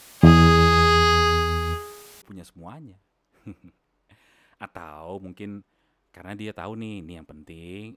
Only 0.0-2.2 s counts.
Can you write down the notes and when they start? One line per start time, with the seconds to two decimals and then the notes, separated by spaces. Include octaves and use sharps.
0.23 E2 G#4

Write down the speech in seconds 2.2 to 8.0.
punya semuanya. Atau mungkin karena dia tahu nih ini yang penting